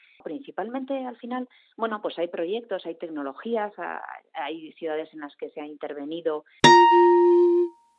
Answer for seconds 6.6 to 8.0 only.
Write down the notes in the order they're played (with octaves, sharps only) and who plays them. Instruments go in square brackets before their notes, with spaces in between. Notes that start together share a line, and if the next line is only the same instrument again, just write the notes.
[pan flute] F4 [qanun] A#5
[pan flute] F4